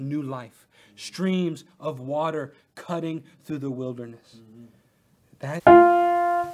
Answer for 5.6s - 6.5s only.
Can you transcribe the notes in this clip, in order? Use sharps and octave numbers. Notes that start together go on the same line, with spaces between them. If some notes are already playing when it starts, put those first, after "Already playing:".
F4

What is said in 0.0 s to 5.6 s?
new life, streams of water cutting through the wilderness. That